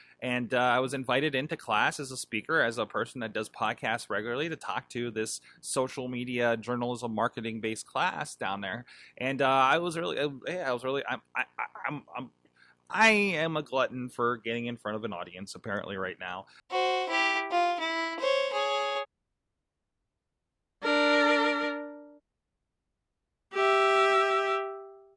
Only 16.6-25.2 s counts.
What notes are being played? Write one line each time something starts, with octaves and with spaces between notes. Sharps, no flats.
F#4 C5
E4 G4
F4
E4
C5 C#5
G#4 C#5
D4 A#4
G4 E5